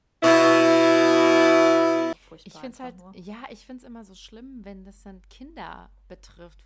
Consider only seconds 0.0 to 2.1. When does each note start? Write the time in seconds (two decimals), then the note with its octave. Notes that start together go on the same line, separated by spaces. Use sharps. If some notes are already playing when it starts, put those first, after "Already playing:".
0.23 B2 E4